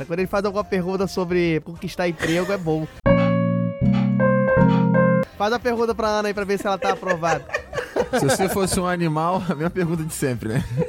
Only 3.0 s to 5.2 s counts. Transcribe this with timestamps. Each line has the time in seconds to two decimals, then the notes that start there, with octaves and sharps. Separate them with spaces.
3.05 A#2 F3 A#3 C#4 C#5
3.81 C3 G3 A#3
4.20 C5
4.48 C5
4.56 C3 F3 G#3 C4 A#4
4.94 C5